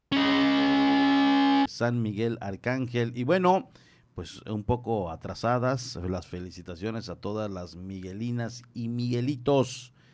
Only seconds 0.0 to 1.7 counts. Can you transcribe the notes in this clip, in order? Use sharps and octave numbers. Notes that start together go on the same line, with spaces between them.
C#4 D#5